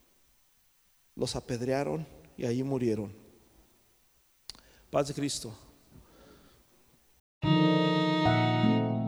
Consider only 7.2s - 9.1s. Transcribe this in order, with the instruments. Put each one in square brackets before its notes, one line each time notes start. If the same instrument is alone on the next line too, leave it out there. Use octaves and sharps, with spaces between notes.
[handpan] D3 D#3 F3 [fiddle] D#4
[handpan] A#2 E5 F#5
A3 C4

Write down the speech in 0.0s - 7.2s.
los apedrearon y ahí murieron. Paz de Cristo.